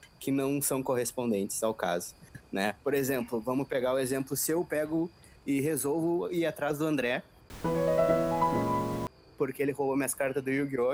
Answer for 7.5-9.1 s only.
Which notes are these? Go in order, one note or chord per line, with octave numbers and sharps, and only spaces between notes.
E3 B3 E4 B4
C#5
D#5
E5
E3 B3 E4 E5
G#5
B5
A#2 G#3 C#4